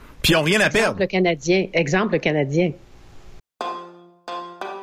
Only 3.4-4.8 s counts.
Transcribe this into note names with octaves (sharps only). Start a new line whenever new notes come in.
F3
F3
G3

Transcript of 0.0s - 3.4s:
Puis ils ont rien à Exemple perdre. le Canadien. Exemple le Canadien.